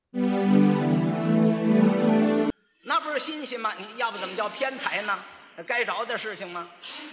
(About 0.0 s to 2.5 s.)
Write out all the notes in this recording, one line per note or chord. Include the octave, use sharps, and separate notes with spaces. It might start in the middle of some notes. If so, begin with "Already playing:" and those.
G3 B3
D3 G3
E3
E3 A3
G3 B3
A3 D4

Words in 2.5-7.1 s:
那不是新鲜吗？你要不怎么叫偏才呢？该着的事情吗？